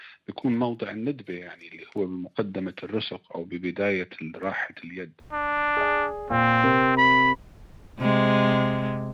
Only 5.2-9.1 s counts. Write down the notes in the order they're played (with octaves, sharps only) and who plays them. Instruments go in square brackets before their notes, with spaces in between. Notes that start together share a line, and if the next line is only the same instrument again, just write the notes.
[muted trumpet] D4
[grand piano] G#4 D5
[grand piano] A#2 A#3 [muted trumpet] C4
[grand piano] C3 A#4 C5
[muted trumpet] B5
[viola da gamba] C3 G#3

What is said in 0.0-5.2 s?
بيكون موضع الندبة يعني اللي هو بمقدمة الرسق أو ببداية راحة اليد.